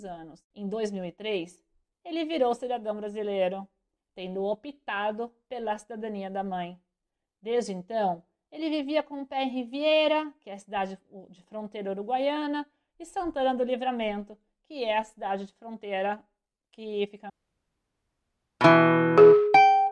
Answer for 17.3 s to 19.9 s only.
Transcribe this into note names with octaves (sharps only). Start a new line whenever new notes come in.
B2 E3
G#4
G5